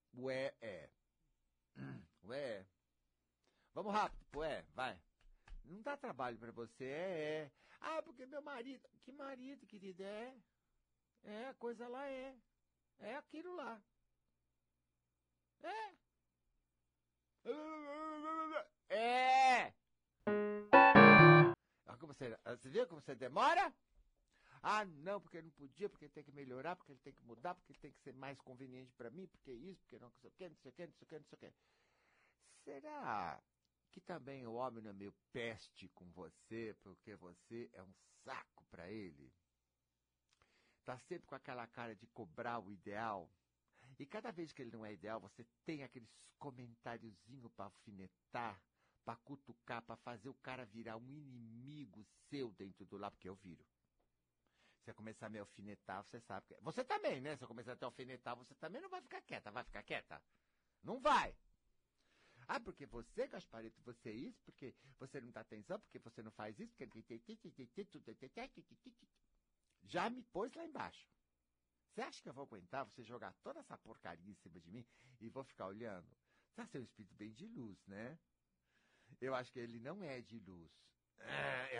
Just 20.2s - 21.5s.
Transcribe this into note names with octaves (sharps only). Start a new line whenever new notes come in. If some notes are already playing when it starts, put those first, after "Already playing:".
G#3
C#4 B4 G5 A5
A#1 D3 G#3 A#4 C#5 D5 G5
D#3 F4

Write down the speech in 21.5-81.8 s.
Como você, você viu como você demora? Ah, não, porque não podia, porque tem que melhorar, porque ele tem que mudar, porque ele tem que ser mais conveniente para mim, porque isso, porque não, não sei o que, não sei o que, não sei o que, não sei o que. Será que também o homem não é meio peste com você, porque você é um saco para ele. Tá sempre com aquela cara de cobrar o ideal. E cada vez que ele não é ideal, você tem aqueles comentáriozinho para alfinetar, pra cutucar, pra fazer o cara virar um inimigo seu dentro do lá, porque eu viro. Você começar a me alfinetar, você sabe que. Você também, né? Se eu começar a te alfinetar, você também não vai ficar quieta. Vai ficar quieta? Não vai. Ah, porque você, Gasparito, você é isso, porque você não dá atenção, porque você não faz isso, porque. Já me pôs lá embaixo. Você acha que eu vou aguentar você jogar toda essa porcaria em cima de mim e vou ficar olhando? Tá seu espírito bem de luz, né? Eu acho que ele não é de luz. É,